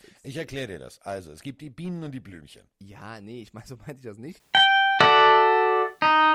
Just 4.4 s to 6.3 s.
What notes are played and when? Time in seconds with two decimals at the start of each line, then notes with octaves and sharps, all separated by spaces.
4.55 G5
5.00 F#4 A4 D5 E5 F#5
6.02 D#4